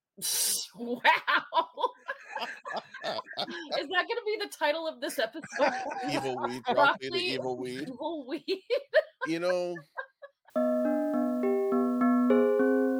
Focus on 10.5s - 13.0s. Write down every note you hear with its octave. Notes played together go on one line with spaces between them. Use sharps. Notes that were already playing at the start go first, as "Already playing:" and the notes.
B3 D#5
D4
B3
G4
B3
B3
G#4 C5
C4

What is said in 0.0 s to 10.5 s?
wow. is that going to be the title of this episode? evil weed, broccoli, the evil weed. Evil weed. You know,